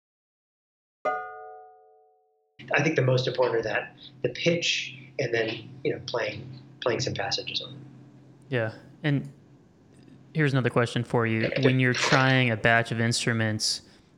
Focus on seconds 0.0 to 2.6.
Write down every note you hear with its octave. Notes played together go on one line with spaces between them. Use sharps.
A4 C5 D#5 F#5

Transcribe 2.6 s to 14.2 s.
I think the most important are that the pitch and then you know playing playing some passages on it. Yeah, and here's another question for you: When you're trying a batch of instruments,